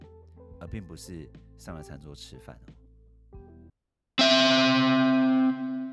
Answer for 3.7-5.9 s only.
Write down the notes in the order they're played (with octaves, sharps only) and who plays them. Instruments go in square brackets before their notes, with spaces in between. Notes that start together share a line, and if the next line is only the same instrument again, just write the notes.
[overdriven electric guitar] C4 E5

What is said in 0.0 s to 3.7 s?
而并不是上了餐桌吃饭哦。